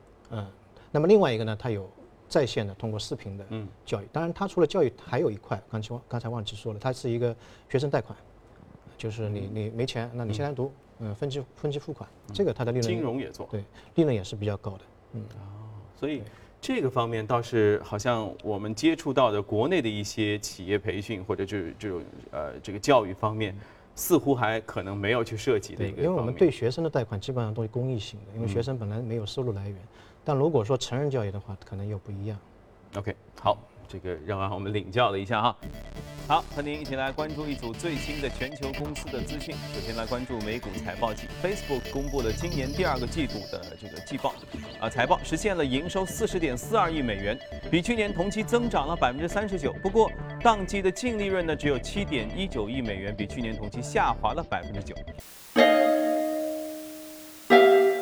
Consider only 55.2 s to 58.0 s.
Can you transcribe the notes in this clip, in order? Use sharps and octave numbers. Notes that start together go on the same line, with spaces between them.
D#4 C#5 D#5 F5
G4 E5 F5